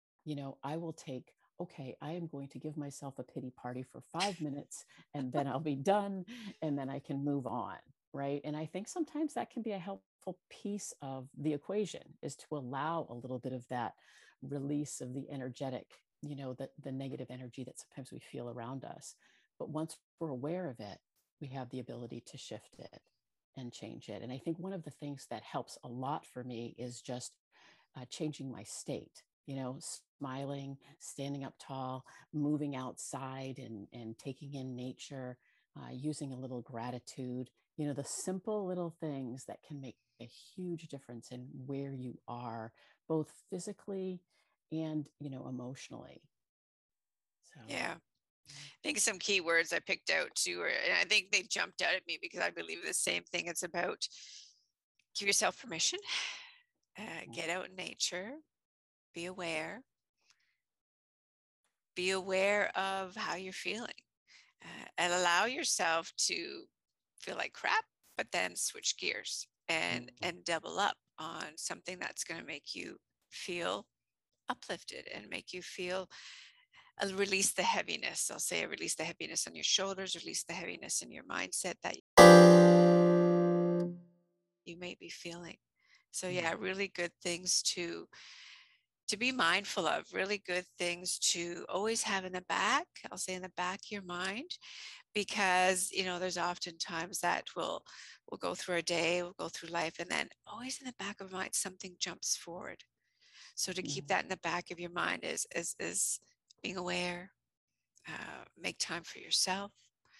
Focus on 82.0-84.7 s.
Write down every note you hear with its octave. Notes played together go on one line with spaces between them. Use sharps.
F3 D4 G4 G#4 B4 B5